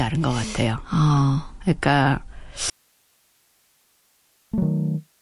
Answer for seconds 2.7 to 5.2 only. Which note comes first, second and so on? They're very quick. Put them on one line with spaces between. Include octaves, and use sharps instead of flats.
A3 F#3 D#3